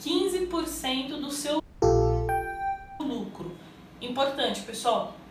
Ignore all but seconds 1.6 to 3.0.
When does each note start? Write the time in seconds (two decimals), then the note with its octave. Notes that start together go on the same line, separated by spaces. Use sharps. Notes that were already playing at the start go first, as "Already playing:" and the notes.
1.82 A#1 F4 G4 A4
2.29 G5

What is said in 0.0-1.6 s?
15% do seu